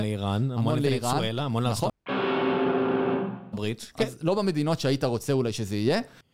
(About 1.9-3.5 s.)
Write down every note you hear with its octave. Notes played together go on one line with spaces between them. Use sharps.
F2 B2 G3 C#5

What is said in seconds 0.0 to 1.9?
לאיראן, המון לוונצואלה, המון לארצות נכון.